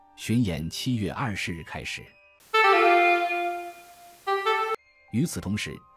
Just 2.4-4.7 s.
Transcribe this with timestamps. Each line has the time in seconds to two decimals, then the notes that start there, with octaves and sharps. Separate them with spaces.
2.54 A4
2.64 G4
2.74 F4
4.27 G4
4.46 A4